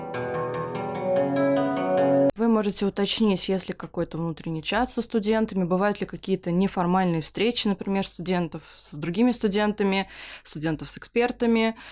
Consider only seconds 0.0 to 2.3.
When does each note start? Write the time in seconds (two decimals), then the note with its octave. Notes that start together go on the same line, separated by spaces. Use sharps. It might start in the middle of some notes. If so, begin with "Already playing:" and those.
Already playing: E2 G3
0.14 B2
0.34 E2
0.54 E2
0.75 G3
0.95 F#3
1.16 C#3
1.36 E4
1.56 B3
1.77 F#3
1.97 C#3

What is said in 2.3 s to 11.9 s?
Вы можете уточнить, есть ли какой-то внутренний чат со студентами, бывают ли какие-то неформальные встречи, например, студентов с другими студентами, студентов с экспертами,